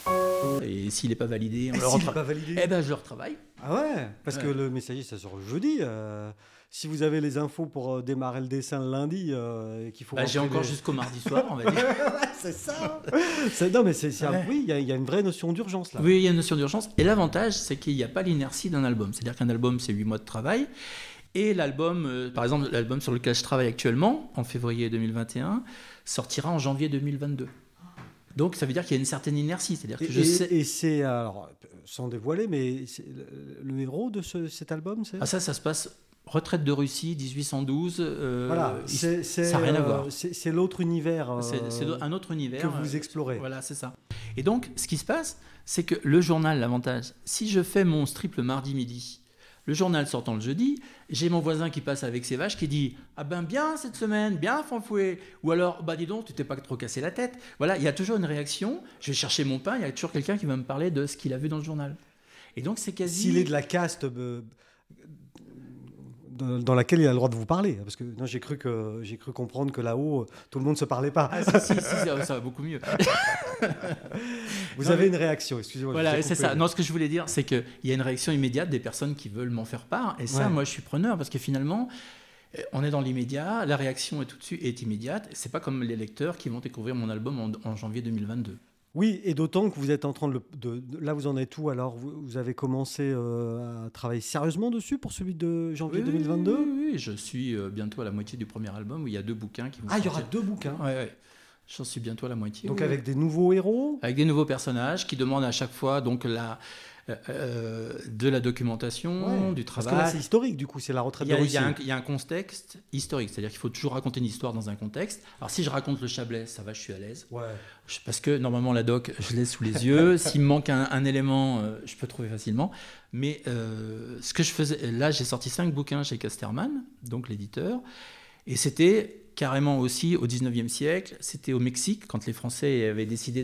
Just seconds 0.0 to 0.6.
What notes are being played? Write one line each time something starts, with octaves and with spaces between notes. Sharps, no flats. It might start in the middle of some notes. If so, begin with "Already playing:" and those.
F#3 C#5 C#6
C#3